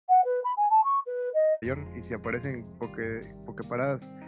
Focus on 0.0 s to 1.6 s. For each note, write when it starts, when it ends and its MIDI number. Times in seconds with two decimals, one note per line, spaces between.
0.09 0.21 78
0.25 0.40 71
0.44 0.52 83
0.57 0.69 80
0.70 0.81 81
0.84 0.99 85
1.06 1.29 71
1.34 1.53 75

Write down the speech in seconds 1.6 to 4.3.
York y si aparecen poke, pokeparadas